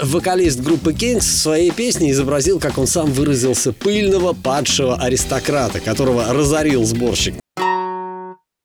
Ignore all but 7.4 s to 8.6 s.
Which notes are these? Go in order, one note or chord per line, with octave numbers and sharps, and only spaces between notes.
F#3 F#4 A#5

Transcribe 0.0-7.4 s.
вокалист группы Kings, в своей песне изобразил, как он сам выразился, пыльного падшего аристократа, которого разорил сборщик